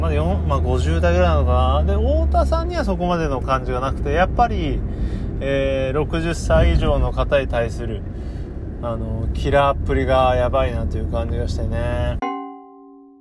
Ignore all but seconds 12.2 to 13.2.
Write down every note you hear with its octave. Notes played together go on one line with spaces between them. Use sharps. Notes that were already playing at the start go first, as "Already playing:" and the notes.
C#4 G4 F#5 C6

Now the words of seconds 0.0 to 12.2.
まだ、まあ、50代ぐらいなのかな。で太田さんにはそこまでの感じがなくてやっぱり、えー、60歳以上の方に対する あのキラーっぷりがやばいなという感じがしてね。